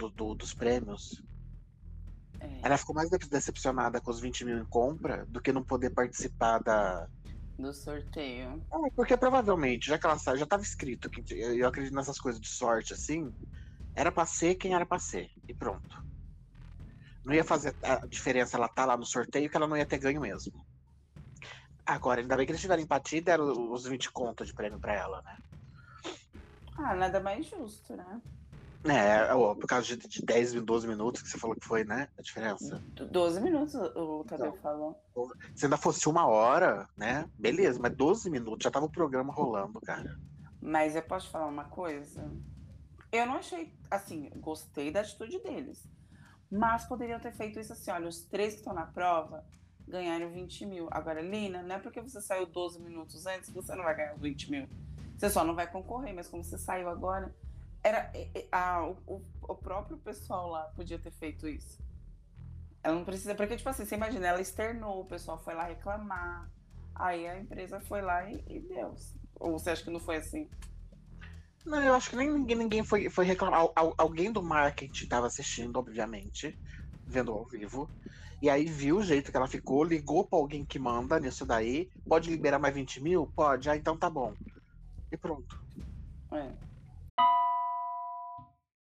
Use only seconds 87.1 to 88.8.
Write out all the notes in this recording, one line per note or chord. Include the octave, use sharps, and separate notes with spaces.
F5 B5 D#6